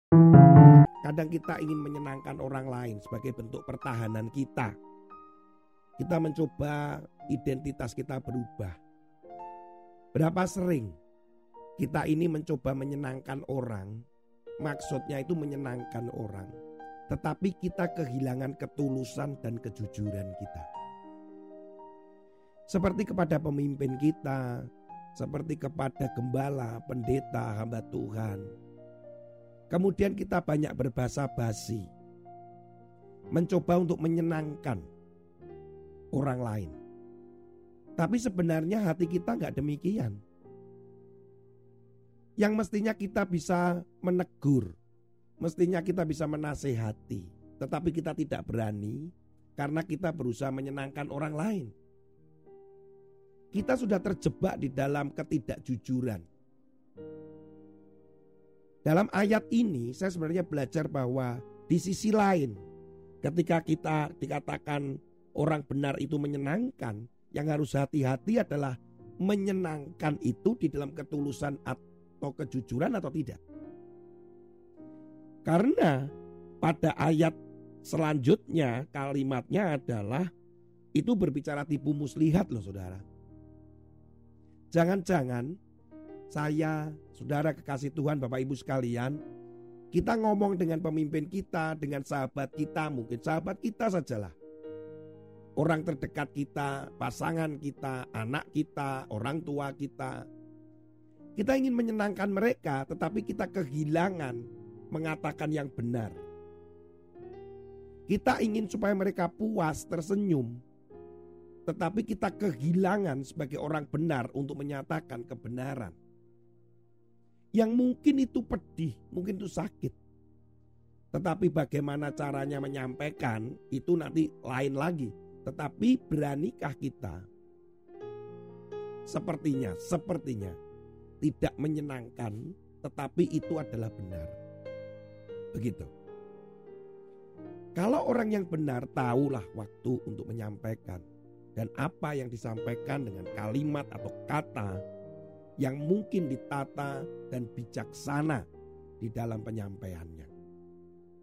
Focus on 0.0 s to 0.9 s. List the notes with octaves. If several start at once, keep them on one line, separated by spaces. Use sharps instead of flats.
E3
C#3
D3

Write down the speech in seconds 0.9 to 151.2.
kadang kita ingin menyenangkan orang lain sebagai bentuk pertahanan kita kita mencoba identitas kita berubah. Berapa sering kita ini mencoba menyenangkan orang, maksudnya itu menyenangkan orang, tetapi kita kehilangan ketulusan dan kejujuran kita. Seperti kepada pemimpin kita, seperti kepada gembala, pendeta, hamba Tuhan. Kemudian kita banyak berbahasa basi, mencoba untuk menyenangkan orang lain. Tapi sebenarnya hati kita nggak demikian. Yang mestinya kita bisa menegur, mestinya kita bisa menasehati, tetapi kita tidak berani karena kita berusaha menyenangkan orang lain. Kita sudah terjebak di dalam ketidakjujuran. Dalam ayat ini saya sebenarnya belajar bahwa di sisi lain ketika kita dikatakan orang benar itu menyenangkan, yang harus hati-hati adalah menyenangkan itu di dalam ketulusan atau kejujuran atau tidak? Karena pada ayat selanjutnya kalimatnya adalah itu berbicara tipu muslihat loh saudara. Jangan-jangan saya, saudara kekasih Tuhan, Bapak Ibu sekalian, kita ngomong dengan pemimpin kita, dengan sahabat kita, mungkin sahabat kita sajalah. Orang terdekat kita, pasangan kita, anak kita, orang tua kita. Kita ingin menyenangkan mereka, tetapi kita kehilangan mengatakan yang benar. Kita ingin supaya mereka puas, tersenyum, tetapi kita kehilangan sebagai orang benar untuk menyatakan kebenaran yang mungkin itu pedih, mungkin itu sakit. Tetapi bagaimana caranya menyampaikan itu nanti lain lagi. Tetapi beranikah kita? Sepertinya, sepertinya tidak menyenangkan, tetapi itu adalah benar. Begitu. Kalau orang yang benar tahulah waktu untuk menyampaikan dan apa yang disampaikan dengan kalimat atau kata yang mungkin ditata dan bijaksana di dalam penyampaiannya.